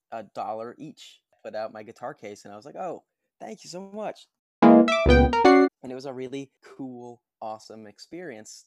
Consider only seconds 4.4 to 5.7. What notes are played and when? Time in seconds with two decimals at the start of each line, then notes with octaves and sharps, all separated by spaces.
4.62 E3 G#3 A#3
4.88 E5 D6
5.06 C#2 A#2 B3 G5
5.33 A#4
5.44 C#4 F#4 D5 F#5 C7